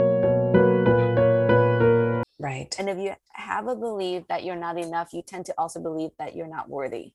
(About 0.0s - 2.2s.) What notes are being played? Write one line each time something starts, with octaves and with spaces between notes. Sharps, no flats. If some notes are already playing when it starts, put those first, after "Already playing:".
Already playing: B2 F#3 A#3 C#5
B2 C#5
F#3 A#3 B4
A#2 B4
A#3 C#5
A#2 B4
A#3 A#4